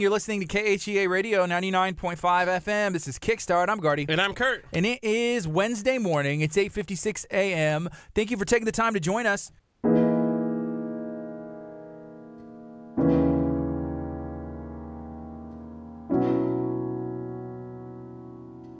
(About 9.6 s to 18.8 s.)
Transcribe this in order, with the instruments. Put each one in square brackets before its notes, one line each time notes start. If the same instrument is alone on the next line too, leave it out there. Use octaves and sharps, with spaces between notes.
[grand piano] E3 A#3 D#4 G#4 B4
D#2 C#3 E3 A#3 C#4
B2 F#3 C#4 E4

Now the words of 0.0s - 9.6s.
You're listening to KHEA Radio 99.5 FM. This is Kickstart. I'm Gardy. And I'm Kurt. And it is Wednesday morning. It's 8:56 a.m. Thank you for taking the time to join us.